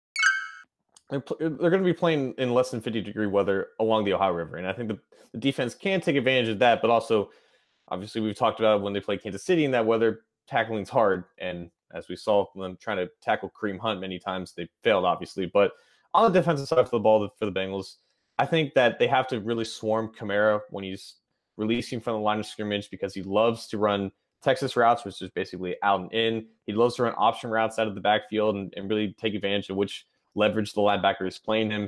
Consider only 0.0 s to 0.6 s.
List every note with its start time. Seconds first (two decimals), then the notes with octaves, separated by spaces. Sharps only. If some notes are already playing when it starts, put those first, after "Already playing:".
0.16 C#7
0.19 E6
0.23 F#6
0.26 G6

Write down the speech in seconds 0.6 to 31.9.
they're, going to be playing in less than 50 degree weather along the Ohio River. And I think the, the defense can take advantage of that, but also obviously we've talked about when they play Kansas City in that weather, tackling's hard. And as we saw them trying to tackle Kareem Hunt many times, they failed obviously. But on the defensive side of the ball for the Bengals, I think that they have to really swarm Kamara when he's releasing from the line of scrimmage because he loves to run Texas routes, which is basically out and in. He loves to run option routes out of the backfield and, and really take advantage of which leverage the linebacker is playing him.